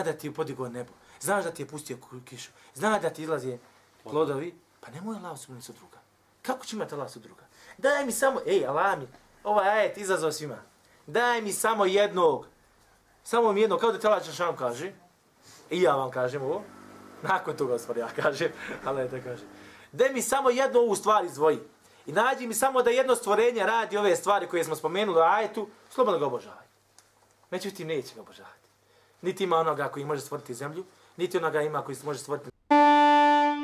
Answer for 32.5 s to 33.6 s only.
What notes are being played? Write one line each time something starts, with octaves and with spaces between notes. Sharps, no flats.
D4